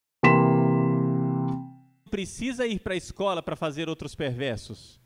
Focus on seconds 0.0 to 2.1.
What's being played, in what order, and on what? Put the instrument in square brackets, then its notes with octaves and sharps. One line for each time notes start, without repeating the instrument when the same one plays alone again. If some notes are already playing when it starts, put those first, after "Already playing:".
[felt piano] C3 E3 A#3 C6 B6 E7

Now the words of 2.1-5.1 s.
precisa ir para a escola para fazer outros perversos.